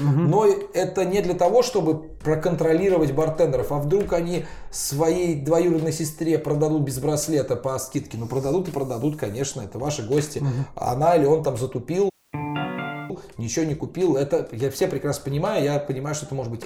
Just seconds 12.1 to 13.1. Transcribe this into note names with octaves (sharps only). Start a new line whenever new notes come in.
D3
F#3 B3 F5
D3 F5